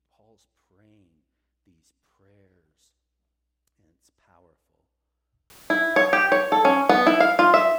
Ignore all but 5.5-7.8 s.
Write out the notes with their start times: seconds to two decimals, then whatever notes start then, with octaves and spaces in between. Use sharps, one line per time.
5.70 E4
5.96 C#5
6.13 G4
6.32 C#5
6.52 A4
6.65 C#4
6.89 B3
7.07 E4
7.20 F5
7.39 F4
7.54 E5